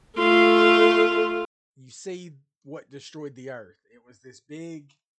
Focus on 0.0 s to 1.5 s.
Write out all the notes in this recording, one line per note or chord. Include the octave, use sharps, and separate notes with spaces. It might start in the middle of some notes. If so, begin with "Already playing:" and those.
A3 F4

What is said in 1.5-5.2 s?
you see what destroyed the Earth. It was this big